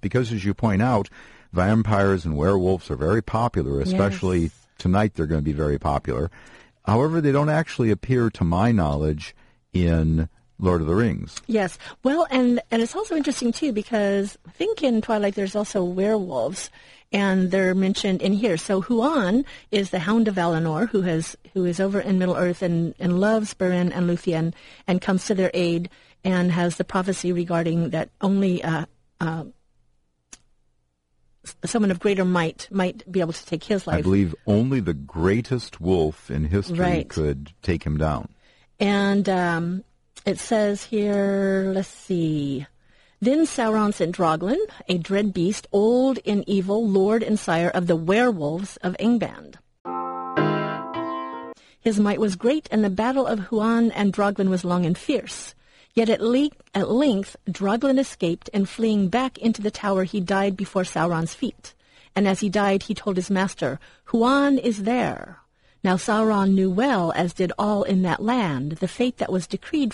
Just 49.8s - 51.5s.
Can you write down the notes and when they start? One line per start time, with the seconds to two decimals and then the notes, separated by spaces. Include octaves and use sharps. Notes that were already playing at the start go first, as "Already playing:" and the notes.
49.85 F3 C4 A4
50.37 D#3 G#3 E4 F4
50.94 E4 C5 A#5 C6
51.33 A#4